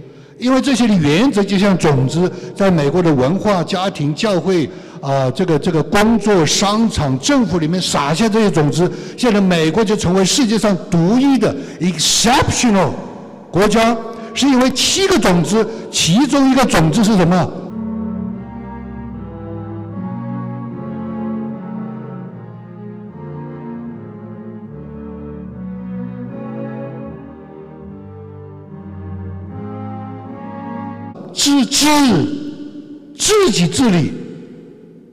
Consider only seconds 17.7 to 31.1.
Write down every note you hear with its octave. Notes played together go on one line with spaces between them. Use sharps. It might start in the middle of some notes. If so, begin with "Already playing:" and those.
Already playing: E2 B2 F#3 A3
C2 A#2 G3 A#3
G#2 E3 G3
B2 F#3 A#3 C#4
F#2 C#3 F3 A3 C#4
C3 D#3 F#3 A3
A#2 F3 G#3
F2 D3 F3 A#3
A2 F3 G#3
D2 D3 F#3
B2 F#3 B3
C3 E3 A3 C#4
D#2 D#3 G3
G2 D3 G3
F#2 D#3 G3
G#2 F3 G#3 C4
G#2 F3 A#3 C#4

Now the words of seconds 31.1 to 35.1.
自治，自己治理。